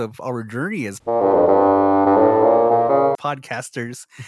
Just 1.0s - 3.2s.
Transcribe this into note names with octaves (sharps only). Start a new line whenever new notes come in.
A#2
G2
F2
G2
G2
A2
A#2
A#2
C#3